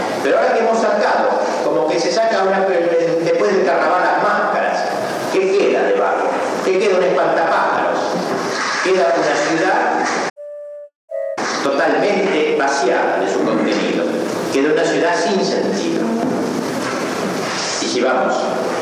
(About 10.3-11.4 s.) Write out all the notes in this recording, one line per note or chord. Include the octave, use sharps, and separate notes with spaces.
D5
C#5 D#5 E5